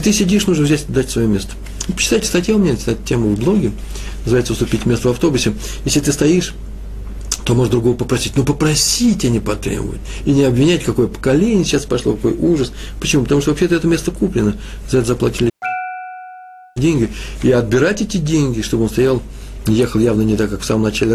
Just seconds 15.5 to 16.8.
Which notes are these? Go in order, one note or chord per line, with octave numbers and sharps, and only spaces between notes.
F#5 F6 F#6 D7 E7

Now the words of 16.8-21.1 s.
деньги. И отбирать эти деньги, чтобы он стоял, ехал явно не так, как в самом начале